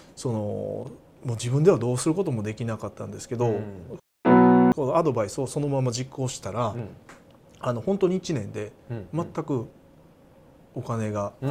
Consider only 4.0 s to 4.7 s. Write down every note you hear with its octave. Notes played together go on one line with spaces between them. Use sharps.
B2 F#3 B3 E4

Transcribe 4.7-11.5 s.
このアドバイスをそのまま実行したら、うん。あの本当に1年でうん。全くお金が、うん。